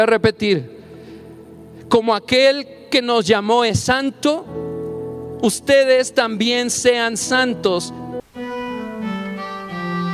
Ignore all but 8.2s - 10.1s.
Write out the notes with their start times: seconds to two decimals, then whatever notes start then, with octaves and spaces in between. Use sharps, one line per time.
8.35 B3 B4
8.69 A3
9.02 G3 A4
9.36 G4
9.70 F3 G4